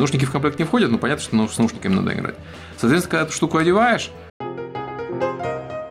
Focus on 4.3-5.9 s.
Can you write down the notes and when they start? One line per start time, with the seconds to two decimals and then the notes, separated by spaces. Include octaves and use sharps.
4.40 C3 F3 G#4
4.58 A#4
4.75 C2 G#4
4.88 G#4
4.99 A#4
5.09 C3 F3
5.20 G#4 C5
5.39 F5
5.43 C2 A#4 D#5
5.70 D#5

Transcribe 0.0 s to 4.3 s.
Наушники в комплект не входят, но понятно, что с наушниками надо играть. Соответственно, когда эту штуку одеваешь